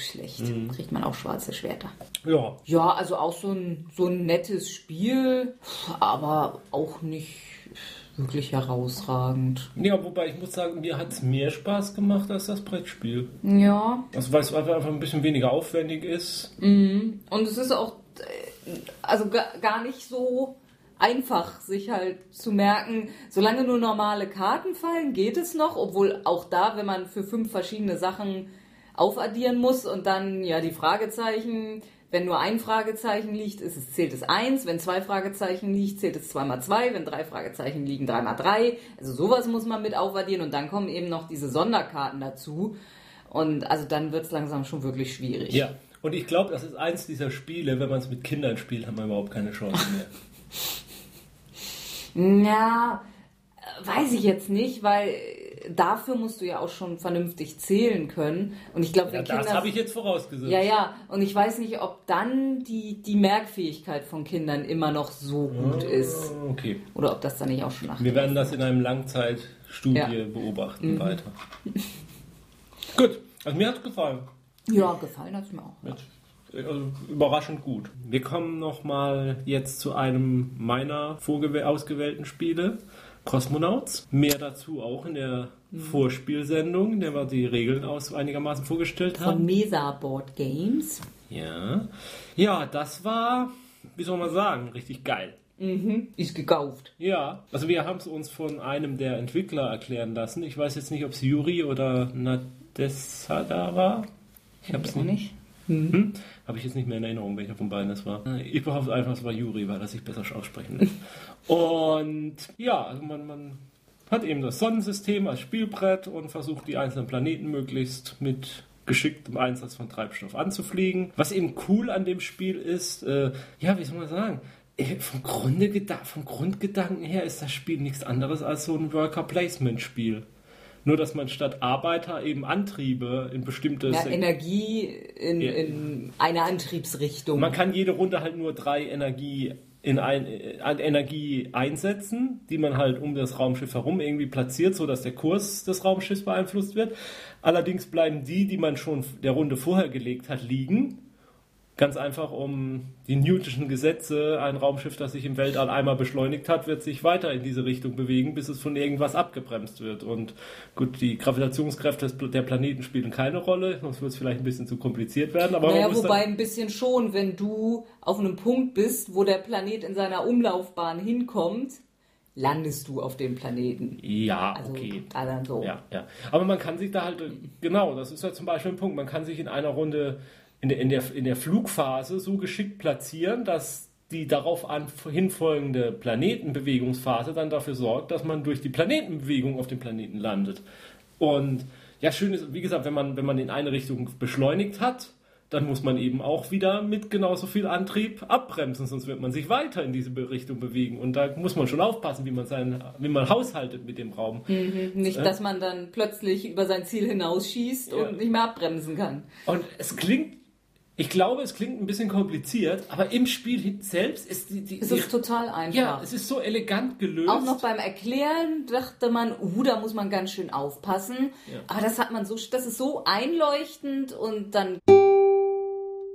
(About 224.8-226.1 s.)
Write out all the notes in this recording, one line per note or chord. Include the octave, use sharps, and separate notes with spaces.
G4